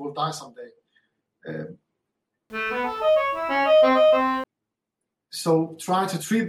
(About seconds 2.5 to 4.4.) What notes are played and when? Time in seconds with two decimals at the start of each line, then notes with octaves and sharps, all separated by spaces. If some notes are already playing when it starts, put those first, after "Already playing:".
2.53 A3
2.71 B3
2.85 A4
3.01 D#5
3.16 C#5
3.35 E4
3.49 C#4
3.66 D#5
3.83 C4
3.95 D#5
4.12 C4